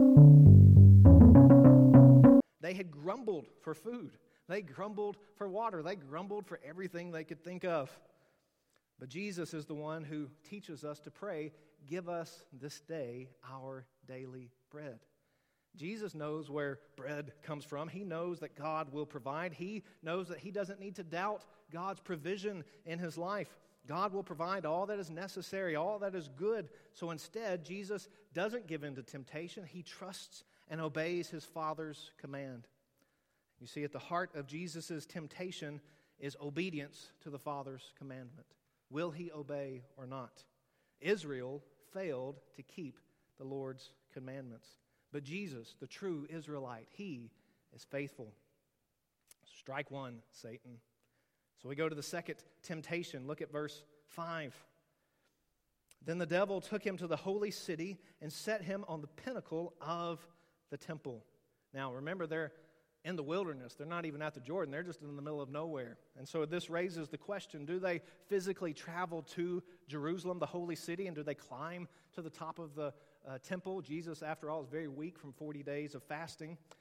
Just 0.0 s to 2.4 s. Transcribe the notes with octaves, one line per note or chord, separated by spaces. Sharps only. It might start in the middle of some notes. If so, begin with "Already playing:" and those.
Already playing: C4 D4
D3
G2
G2
E2 B3 C#4
A3 B3
C3 B3 C#4
B3 C#4
C3 C4 D4
C3 B3 C#4
B3 C#4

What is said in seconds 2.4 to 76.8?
they had grumbled for food, they grumbled for water, they grumbled for everything they could think of. But Jesus is the one who teaches us to pray Give us this day our daily bread. Jesus knows where bread comes from. He knows that God will provide. He knows that he doesn't need to doubt God's provision in his life. God will provide all that is necessary, all that is good. So instead, Jesus doesn't give in to temptation. He trusts and obeys his Father's command. You see, at the heart of Jesus' temptation is obedience to the Father's commandment. Will he obey or not? Israel failed to keep the Lord's commandments. But Jesus, the true Israelite, he is faithful. Strike one, Satan. So we go to the second temptation. Look at verse 5. Then the devil took him to the holy city and set him on the pinnacle of the temple. Now, remember, they're in the wilderness. They're not even at the Jordan, they're just in the middle of nowhere. And so this raises the question do they physically travel to Jerusalem, the holy city, and do they climb to the top of the uh, temple? Jesus, after all, is very weak from 40 days of fasting.